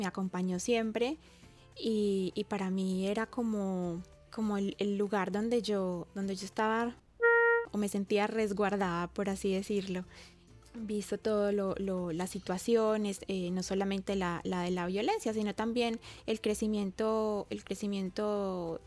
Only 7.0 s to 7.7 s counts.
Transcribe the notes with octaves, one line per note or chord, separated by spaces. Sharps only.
A#4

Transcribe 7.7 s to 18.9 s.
o me sentía resguardada, por así decirlo visto todo lo, las situaciones, eh, no solamente la, de la violencia, sino también el crecimiento, el crecimiento